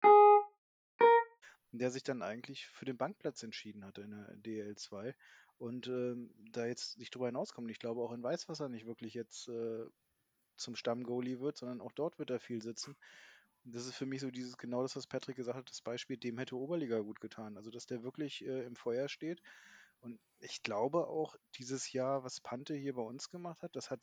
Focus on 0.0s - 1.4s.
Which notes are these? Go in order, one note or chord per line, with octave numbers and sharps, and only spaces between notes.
G#4
A#4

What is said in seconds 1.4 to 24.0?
der sich dann eigentlich für den Bankplatz entschieden hatte in der DL2 und ähm, da jetzt nicht drüber hinauskommt. Ich glaube auch in Weißwasser nicht wirklich jetzt äh, zum Stammgoalie wird, sondern auch dort wird er viel sitzen. Das ist für mich so dieses, genau das, was Patrick gesagt hat, das Beispiel, dem hätte Oberliga gut getan. Also, dass der wirklich äh, im Feuer steht. Und ich glaube auch, dieses Jahr, was Pante hier bei uns gemacht hat, das hat